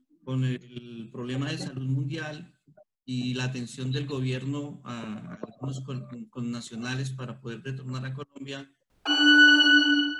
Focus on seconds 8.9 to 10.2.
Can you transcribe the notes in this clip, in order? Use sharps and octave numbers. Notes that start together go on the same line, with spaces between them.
D4 F#6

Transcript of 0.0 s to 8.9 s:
con el problema de salud mundial y la atención del gobierno a, algunos con, nacionales para poder retornar a Colombia,